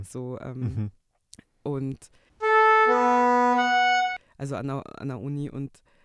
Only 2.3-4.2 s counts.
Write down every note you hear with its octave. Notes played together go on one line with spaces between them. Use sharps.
A4
B3
F#5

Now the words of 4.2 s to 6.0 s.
also an der, an der Uni und